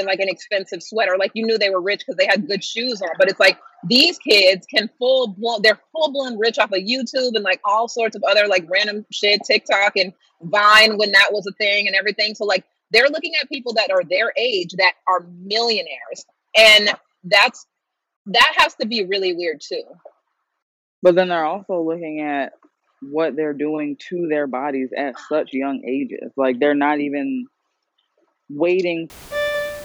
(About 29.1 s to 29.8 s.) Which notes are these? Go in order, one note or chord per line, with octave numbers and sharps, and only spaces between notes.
D5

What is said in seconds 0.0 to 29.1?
and like an expensive sweater. Like you knew they were rich because they had good shoes on. But it's like these kids can full blown, they're full blown rich off of YouTube and like all sorts of other like random shit, TikTok and Vine when that was a thing and everything. So like they're looking at people that are their age that are millionaires, and that's that has to be really weird too. But then they're also looking at what they're doing to their bodies at such young ages. Like they're not even waiting